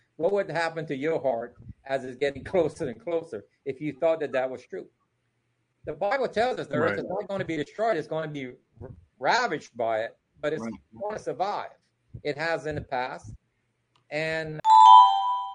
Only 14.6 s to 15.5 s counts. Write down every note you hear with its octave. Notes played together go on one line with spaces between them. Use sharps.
A5
B5
A5
B5
G5